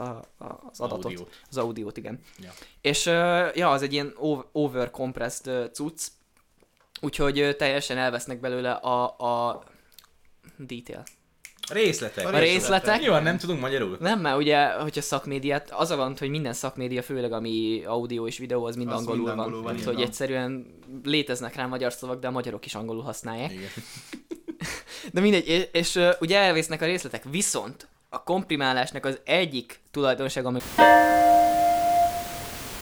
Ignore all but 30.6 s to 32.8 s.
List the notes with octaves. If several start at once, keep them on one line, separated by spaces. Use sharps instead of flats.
D#4 C5 D5 F5